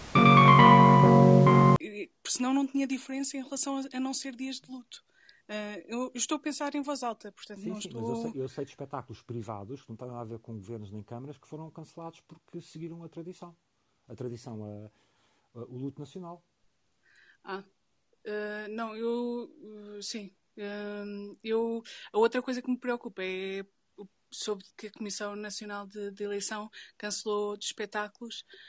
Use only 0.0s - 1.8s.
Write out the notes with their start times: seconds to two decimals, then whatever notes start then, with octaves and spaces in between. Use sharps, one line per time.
0.15 C#3 F#3 A#3 D6
0.25 D6
0.37 C#6
0.48 C6
0.59 C#3 F#3 A#3 B5
1.02 C#3 F#3 A#3
1.46 C#3 F#3 A#3 C6